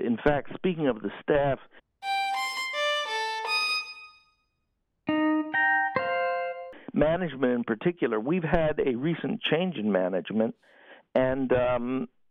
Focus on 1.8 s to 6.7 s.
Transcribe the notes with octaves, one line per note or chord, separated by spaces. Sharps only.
G5
C6
D5
A4
D#6
D#4
G5 A#5
C5 F5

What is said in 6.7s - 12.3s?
management in particular, we've had a recent change in management, and um,